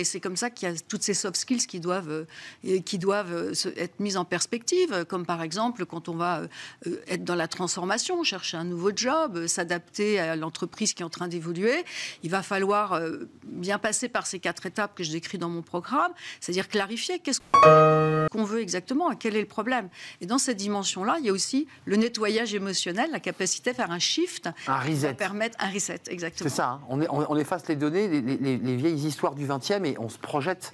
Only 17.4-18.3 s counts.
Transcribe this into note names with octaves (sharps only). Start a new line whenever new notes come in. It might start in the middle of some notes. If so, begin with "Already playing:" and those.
C#6
D#3 D#5 D#6